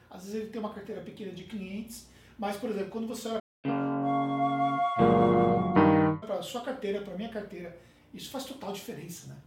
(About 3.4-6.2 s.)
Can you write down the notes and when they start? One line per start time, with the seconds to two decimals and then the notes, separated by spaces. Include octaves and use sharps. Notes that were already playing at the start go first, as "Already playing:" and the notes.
3.65 C#3 A#3
4.02 F5 C#6
4.99 G1 A#2 F3 F#3 G#3 A#3
5.76 G2 D#3